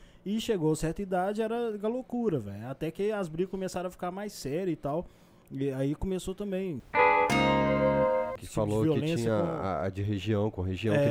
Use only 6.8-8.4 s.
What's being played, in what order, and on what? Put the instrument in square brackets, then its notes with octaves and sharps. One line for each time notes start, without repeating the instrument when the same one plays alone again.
[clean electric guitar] D4 G#4 [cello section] B4
[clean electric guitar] C#2 [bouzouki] A#3 D#4 [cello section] C5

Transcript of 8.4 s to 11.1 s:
Que tipo de falou que tinha com- a, a de região com região, que É.